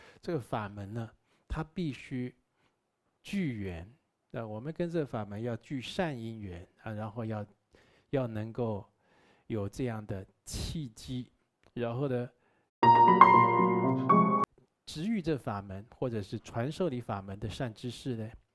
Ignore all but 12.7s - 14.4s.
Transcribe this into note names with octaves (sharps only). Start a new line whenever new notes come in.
A#2 A#5
A#5
F#3 B5
C6
A#2
F#3
C3
F3 G#3 C#6